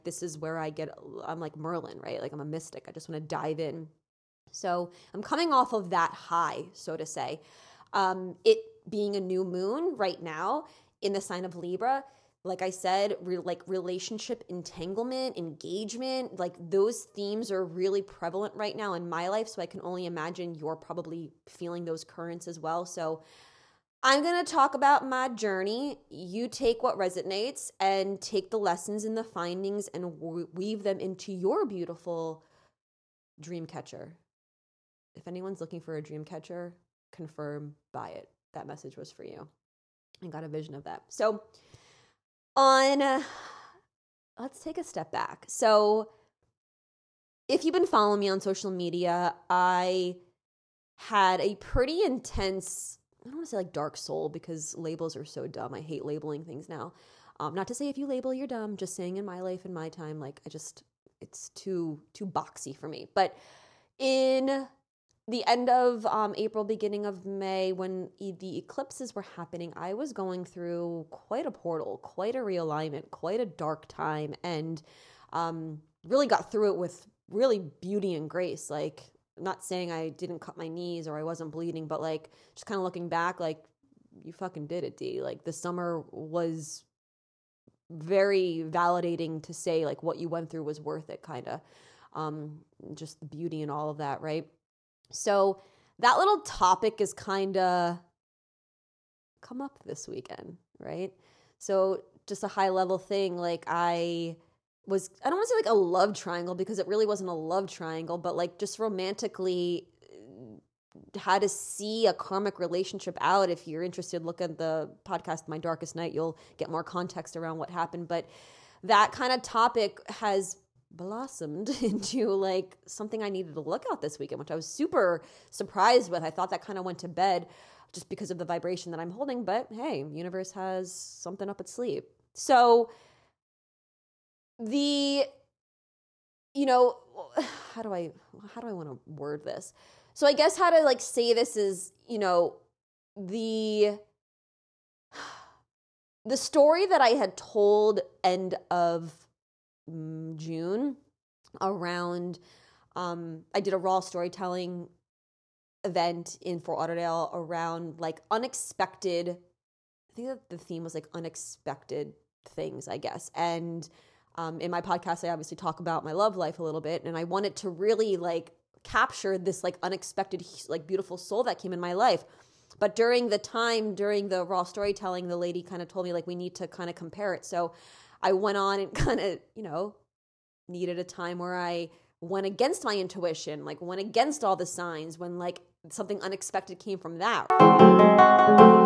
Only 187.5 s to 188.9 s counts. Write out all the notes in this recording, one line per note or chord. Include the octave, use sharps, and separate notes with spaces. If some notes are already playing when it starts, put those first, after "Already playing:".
Already playing: F#4 A4
E3 G#3 C4
F#3 A3 C4
G#3
F#4
F#4
G#3
F#3 A3 C4